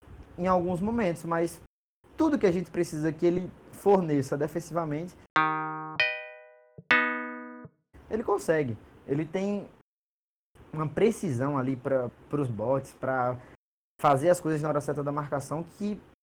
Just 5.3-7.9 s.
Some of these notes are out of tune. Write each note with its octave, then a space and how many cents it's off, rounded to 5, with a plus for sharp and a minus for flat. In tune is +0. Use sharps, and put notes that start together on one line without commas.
D#3 +0 G4 +0
B4 +0 D#5 -15 G5 +0
B3 -10 D#4 +10 A5 +0